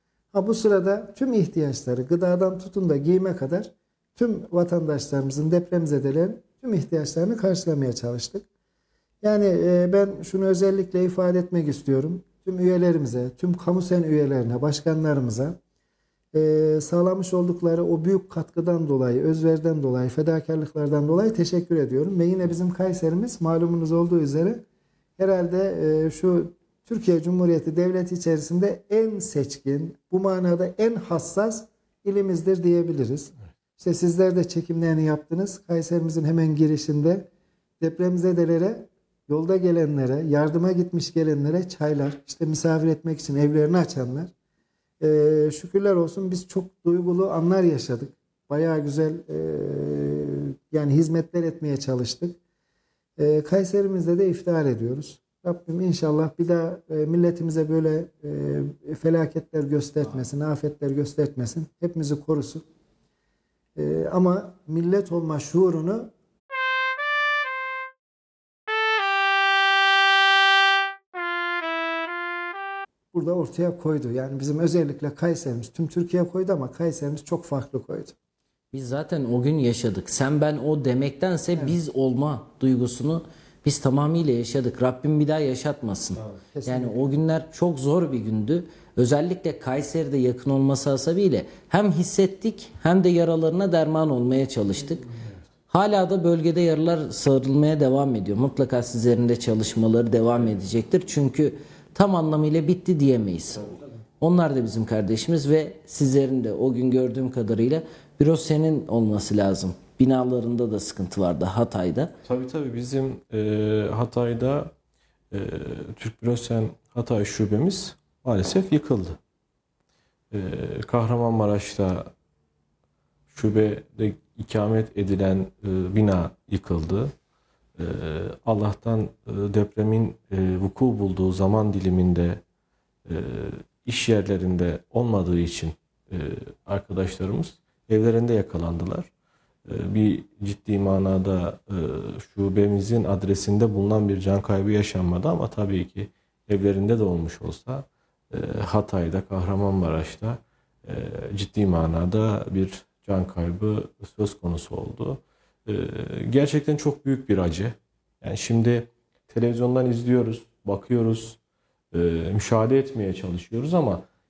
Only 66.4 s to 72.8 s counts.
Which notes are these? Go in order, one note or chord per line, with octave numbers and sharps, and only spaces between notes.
C5
D5
C5
A4
G4
F4
E4
F4
G4